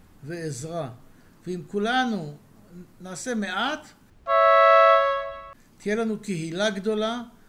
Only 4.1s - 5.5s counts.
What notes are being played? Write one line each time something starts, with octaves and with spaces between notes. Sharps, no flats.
C#5 E5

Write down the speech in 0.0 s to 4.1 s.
ועזרה. ואם כולנו נעשה מעט,